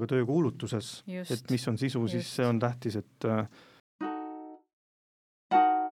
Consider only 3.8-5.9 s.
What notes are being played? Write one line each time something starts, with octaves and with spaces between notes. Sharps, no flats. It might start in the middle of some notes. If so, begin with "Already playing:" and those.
D#4 F#4 A4
D#4 F#4 A#4 F#5 A5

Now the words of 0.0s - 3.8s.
ka töökuulutuses, et mis on sisu, siis see on tähtis, et äh,